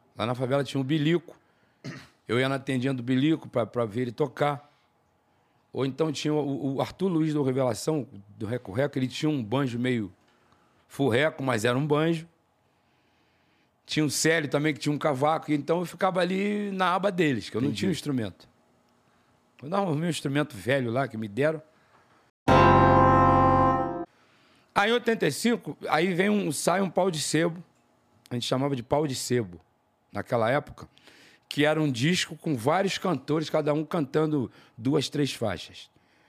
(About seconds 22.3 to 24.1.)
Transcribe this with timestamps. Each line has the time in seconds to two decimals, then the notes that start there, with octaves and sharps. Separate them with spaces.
22.48 F#1 F3 G#3 C4 E4 G4 A#5